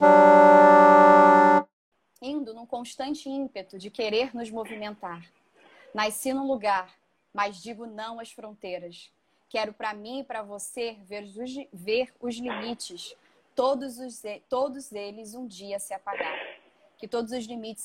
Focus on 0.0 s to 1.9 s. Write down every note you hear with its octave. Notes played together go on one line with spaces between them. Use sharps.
F#3 G3 D4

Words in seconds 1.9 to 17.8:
indo num constante ímpeto de querer nos movimentar. Nasci num lugar, mas digo não às fronteiras. Quero para mim e para você ver os, ver os limites, todos, os, todos eles um dia se apagar. Que todos os limites